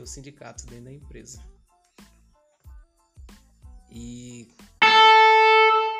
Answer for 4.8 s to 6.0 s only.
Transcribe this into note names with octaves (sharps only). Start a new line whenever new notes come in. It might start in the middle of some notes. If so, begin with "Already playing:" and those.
A4